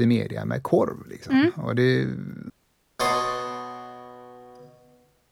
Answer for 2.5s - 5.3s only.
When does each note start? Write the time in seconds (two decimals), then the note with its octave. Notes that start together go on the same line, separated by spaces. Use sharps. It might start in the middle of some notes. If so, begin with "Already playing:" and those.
3.00 B2 C#5 A5 C6 D#6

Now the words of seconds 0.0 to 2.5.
i media med korv. Liksom. Mm. Och det,